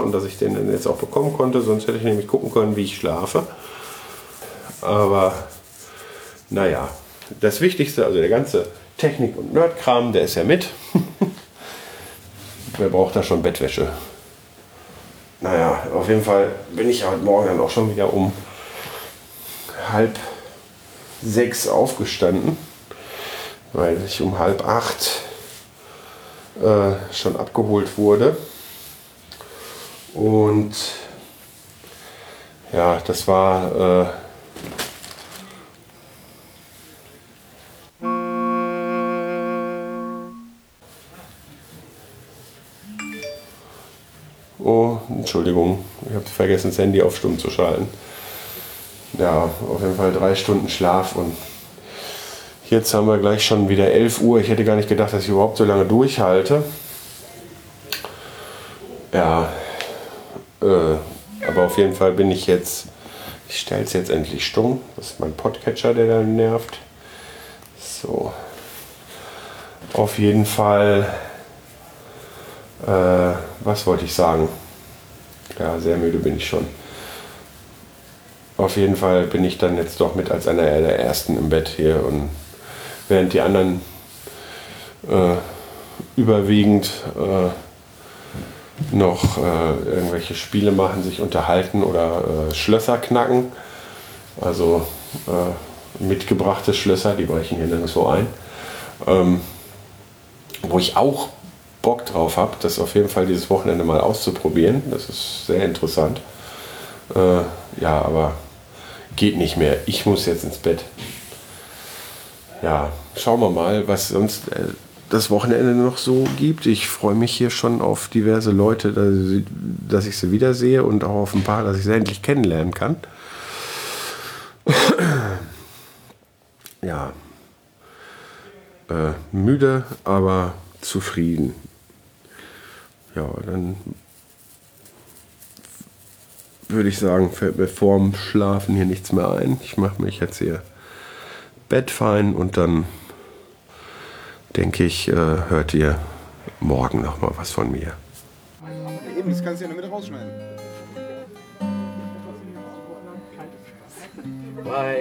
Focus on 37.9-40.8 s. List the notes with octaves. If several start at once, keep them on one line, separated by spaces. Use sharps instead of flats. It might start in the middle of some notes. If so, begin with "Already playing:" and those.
F3 A#3 C#6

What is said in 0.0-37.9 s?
und dass ich den jetzt auch bekommen konnte. Sonst hätte ich nämlich gucken können, wie ich schlafe. Aber naja, das Wichtigste, also der ganze Technik- und Nerdkram, der ist ja mit. Wer braucht da schon Bettwäsche? Naja, auf jeden Fall bin ich heute Morgen dann auch schon wieder um halb sechs aufgestanden, weil ich um halb acht äh, schon abgeholt wurde. Und ja, das war äh,